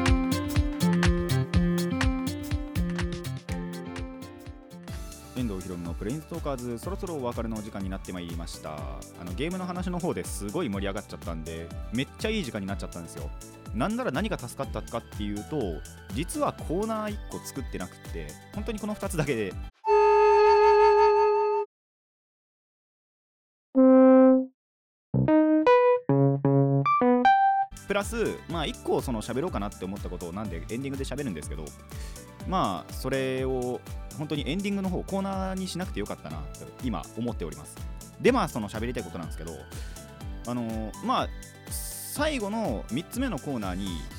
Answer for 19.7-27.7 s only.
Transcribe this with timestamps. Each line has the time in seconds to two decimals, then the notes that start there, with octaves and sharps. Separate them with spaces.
19.87 G#4 A5
23.77 C4
25.14 C2
25.28 D#4
25.67 B4
26.09 C#3
26.45 C#3
26.86 D6
27.01 B3
27.25 G5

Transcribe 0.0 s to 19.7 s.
遠藤ひろのプレインズトーカーズそろそろお別れのお時間になってまいりました。あのゲームの話の方ですごい盛り上がっちゃったんでめっちゃいい時間になっちゃったんですよ。なんなら何が助かったかっていうと 実はコーナー1個作ってなくって本当にこの2つだけで